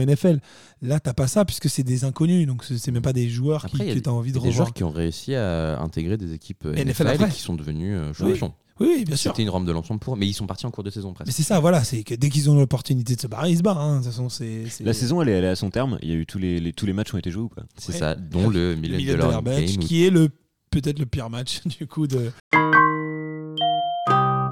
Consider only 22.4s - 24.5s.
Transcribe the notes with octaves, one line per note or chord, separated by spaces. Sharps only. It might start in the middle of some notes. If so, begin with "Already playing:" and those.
D#3 B5 G#6 C7
C6 C#6 G6 B6
F5 G7
C2 G4 D#6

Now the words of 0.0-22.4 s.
NFL. Là, t'as pas ça, puisque c'est des inconnus, donc c'est c'est même pas des joueurs Après, qui, que tu as envie de y a des revoir. joueurs qui ont réussi à intégrer des équipes euh, NFL NFL, et qui sont devenus euh, Oui. champions. Oui, oui, bien sûr. C'était une rampe de lancement pour, mais ils sont partis en cours de saison Mais presque. c'est ça, voilà, c'est que dès qu'ils ont l'opportunité de se barrer, ils se barrent. hein. De toute façon, c'est. c'est- La saison, elle est, elle est à son terme. Il y a eu tous les, les- tous les matchs ont été joués ou pas? C'est Ouais. ça, dont le le million dollar dollar match, game. qui est le peut-être le pire match du coup de.